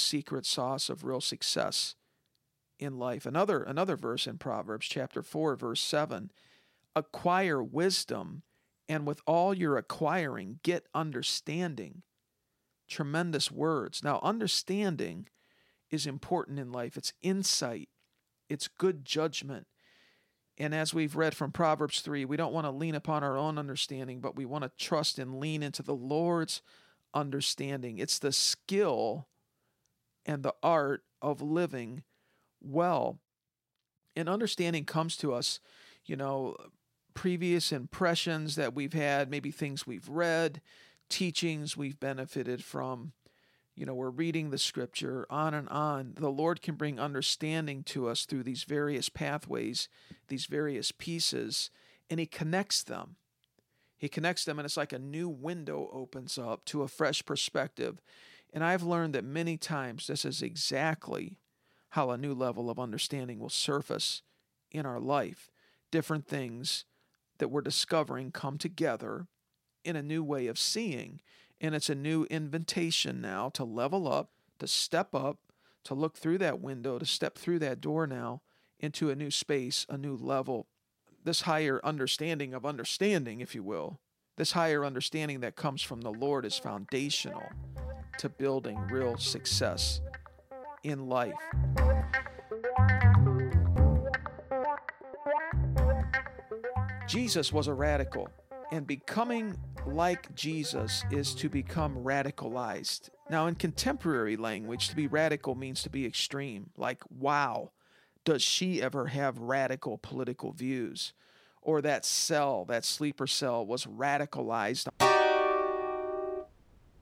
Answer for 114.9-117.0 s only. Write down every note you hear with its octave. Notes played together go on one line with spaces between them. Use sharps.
D#4 F#4 G4 D5